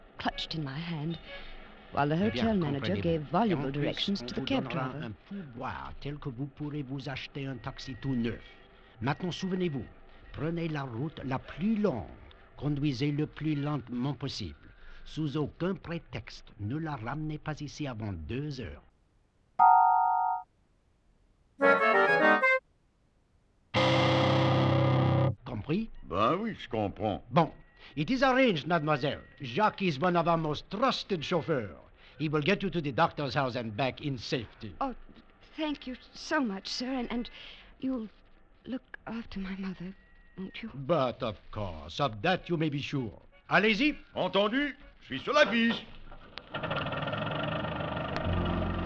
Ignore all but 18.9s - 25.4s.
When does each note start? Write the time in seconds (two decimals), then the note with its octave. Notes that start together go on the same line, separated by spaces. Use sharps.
19.59 F#5 G5 A5 A#5 D#6 F6
21.61 F#2 B2 F#3 G#3 A3 C#4
21.79 A3 A#3 A4 C#5
21.93 D3 G3 B3 G4 A4 A#4
22.06 G2 C#3 E3 C#5 G#5
22.20 D3 G3 G#3 B3 C#4 D#4
22.42 C5
23.75 G2 C3 C#4 E4 C5